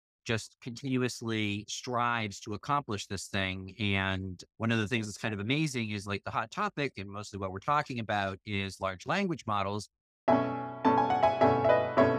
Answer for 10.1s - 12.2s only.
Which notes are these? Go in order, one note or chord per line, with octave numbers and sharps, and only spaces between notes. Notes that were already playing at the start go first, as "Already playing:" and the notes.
B2 A3 C#4 E5 G#5
B2 A3 C#4 A5
G#5
F#5
E5 G#5
B2 A3 C#4 E5 G#5
E5
B4 D#5
B2 A3 C#4 C#5 E5